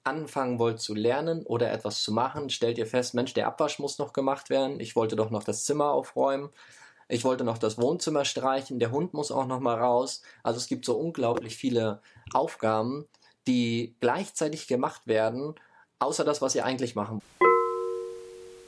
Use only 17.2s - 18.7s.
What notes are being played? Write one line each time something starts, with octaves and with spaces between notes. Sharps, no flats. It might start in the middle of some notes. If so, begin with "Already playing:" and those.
F#4 A#4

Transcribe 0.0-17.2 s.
anfangen wollt zu lernen oder etwas zu machen, stellt ihr fest, Mensch, der Abwasch muss noch gemacht werden. Ich wollte doch noch das Zimmer aufräumen. Ich wollte noch das Wohnzimmer streichen. Der Hund muss auch noch mal raus. Also es gibt so unglaublich viele Aufgaben, die gleichzeitig gemacht werden, außer das, was ihr eigentlich machen